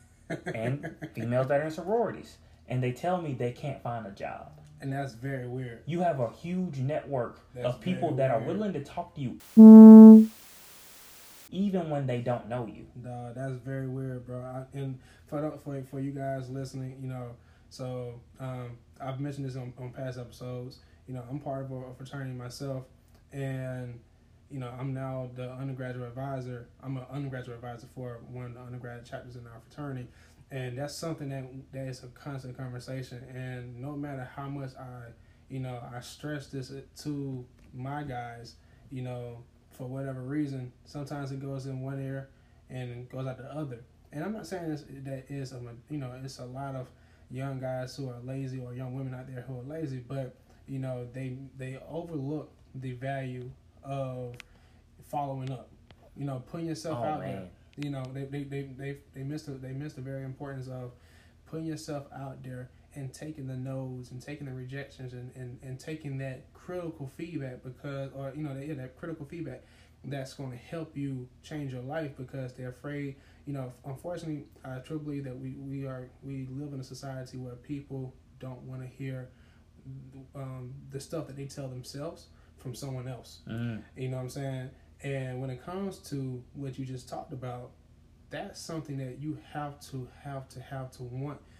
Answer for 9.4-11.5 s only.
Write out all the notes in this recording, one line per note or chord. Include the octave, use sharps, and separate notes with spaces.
A3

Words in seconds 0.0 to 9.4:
and females that are in sororities, and they tell me they can't find a job. and that's very weird. You have a huge network That's of people that are willing to talk to you